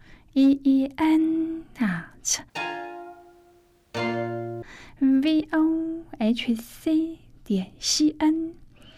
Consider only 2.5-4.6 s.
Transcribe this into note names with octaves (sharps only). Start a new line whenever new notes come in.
F4 G#5 A#5
A#2 F4 C6